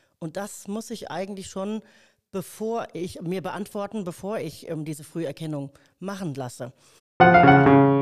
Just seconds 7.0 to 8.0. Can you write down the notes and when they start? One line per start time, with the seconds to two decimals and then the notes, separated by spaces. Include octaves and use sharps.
7.20 F3 F#5
7.34 F5
7.43 C#3 F#5
7.66 C#3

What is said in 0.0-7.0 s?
Und das muss ich eigentlich schon bevor ich mir beantworten, bevor ich ähm, diese Früherkennung machen lasse.